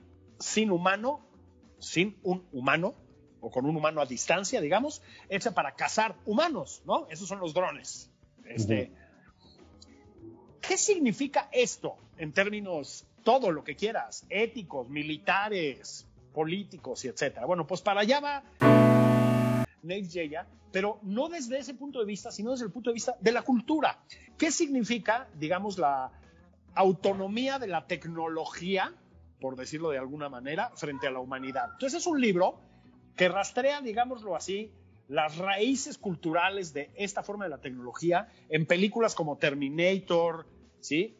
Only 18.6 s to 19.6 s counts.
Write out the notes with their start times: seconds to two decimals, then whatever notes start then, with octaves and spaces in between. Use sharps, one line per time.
18.61 B2 A3 D4